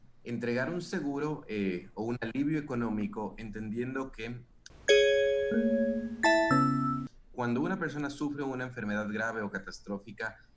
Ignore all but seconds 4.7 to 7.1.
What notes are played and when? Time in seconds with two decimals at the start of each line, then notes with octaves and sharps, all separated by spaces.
4.88 G#4 C#5 G#6
5.51 A3 A#3
6.23 E4 E5 A5 A6 B6
6.51 C#3 B3 C#4 E6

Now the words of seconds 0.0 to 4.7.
entregar un seguro eh, o un alivio económico, entendiendo que